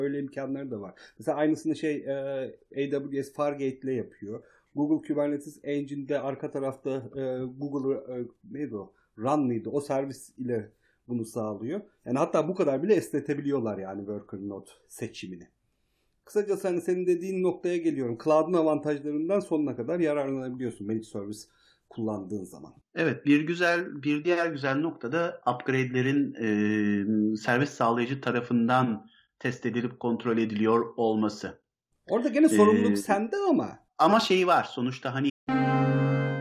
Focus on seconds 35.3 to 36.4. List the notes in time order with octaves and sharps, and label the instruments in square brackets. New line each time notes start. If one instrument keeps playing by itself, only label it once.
[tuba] C#3 [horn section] G#3 A#3 C5 [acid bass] C4